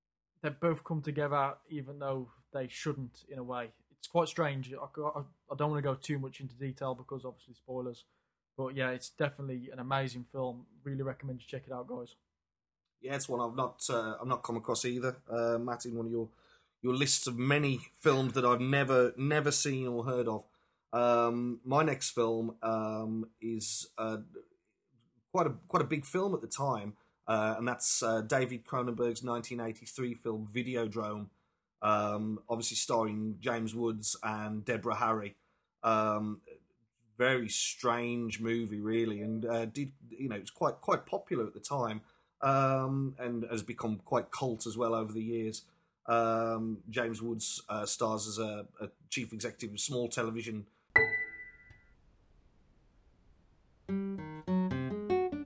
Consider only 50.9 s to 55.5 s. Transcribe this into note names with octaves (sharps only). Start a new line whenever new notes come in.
B6
G3
D#3
F#3
C3
G#3
F#4
D4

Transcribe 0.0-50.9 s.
they both come together even though they shouldn't in a way. It's quite strange. I, I, I don't want to go too much into detail because obviously spoilers. But yeah, it's definitely an amazing film. Really recommend you check it out, guys. Yeah, it's one I've not uh, I've not come across either. Uh, Matt, in one of your your lists of many films that I've never never seen or heard of. Um, my next film um, is uh, quite a quite a big film at the time, uh, and that's uh, David Cronenberg's 1983 film Videodrome. Um, obviously starring James Woods and Deborah Harry. Um, very strange movie, really, and uh, did you know it's quite quite popular at the time, um, and has become quite cult as well over the years. Um, James Woods uh, stars as a, a, chief executive of a small television